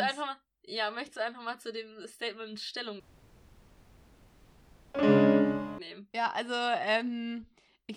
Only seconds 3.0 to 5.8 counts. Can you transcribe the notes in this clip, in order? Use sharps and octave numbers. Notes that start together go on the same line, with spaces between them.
C#3 G#3 C#4 D4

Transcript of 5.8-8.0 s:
nehmen? Ja, also, ähm, ich